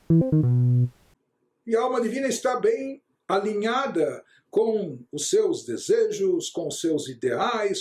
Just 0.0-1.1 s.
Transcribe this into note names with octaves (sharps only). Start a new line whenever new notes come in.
E3
C4
D#3
B2